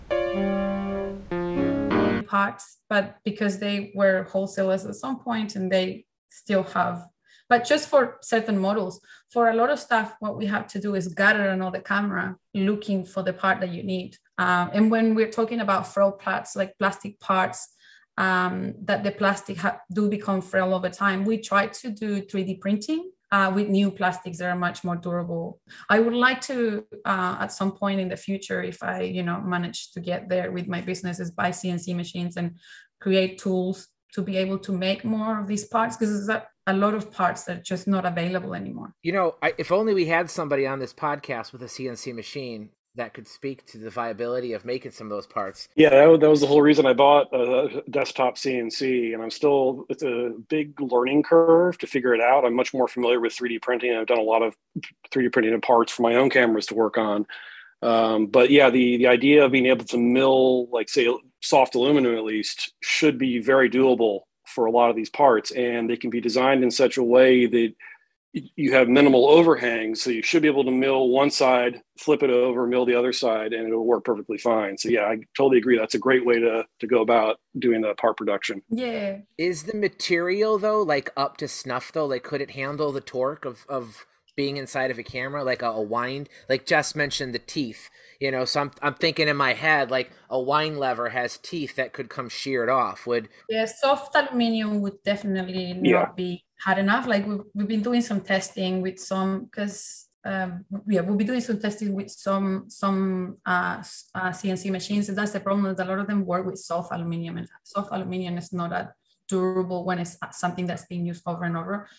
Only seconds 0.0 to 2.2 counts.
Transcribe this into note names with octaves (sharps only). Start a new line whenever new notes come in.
F4 C#5 D5
G3
F3
G#2 G#3 C#4
G2 A#2 G3 G#3 A#3 D#4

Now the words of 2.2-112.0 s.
parts but because they were wholesalers at some point and they still have but just for certain models, for a lot of stuff, what we have to do is gather another camera looking for the part that you need. Um, and when we're talking about frail parts, like plastic parts, um, that the plastic ha- do become frail over time. We try to do 3D printing uh, with new plastics that are much more durable. I would like to, uh, at some point in the future, if I, you know, manage to get there with my business, is buy CNC machines and create tools to be able to make more of these parts because a, a, lot of parts that are just not available anymore. You know, I, if only we had somebody on this podcast with a CNC machine that could speak to the viability of making some of those parts. Yeah, that, that was the whole reason I bought a desktop CNC, and I'm still it's a big learning curve to figure it out. I'm much more familiar with 3D printing. I've done a lot of 3D printing of parts for my own cameras to work on. Um, but yeah, the the idea of being able to mill, like say, soft aluminum at least, should be very doable for a lot of these parts, and they can be designed in such a way that you have minimal overhang, so you should be able to mill one side, flip it over, mill the other side, and it'll work perfectly fine. So yeah, I totally agree. That's a great way to to go about doing the part production. Yeah. Is the material though like up to snuff though? Like could it handle the torque of of being inside of a camera, like a, a wind? Like Jess mentioned the teeth. You know, so I'm, I'm thinking in my head like a wind lever has teeth that could come sheared off. Would yeah, soft aluminium would definitely not yeah. be hard enough. Like we've, we've been doing some testing with some because um, yeah, we'll be doing some testing with some some uh, uh, CNC machines. And that's the problem is a lot of them work with soft aluminium, and soft aluminium is not that durable when it's something that's being used over and over.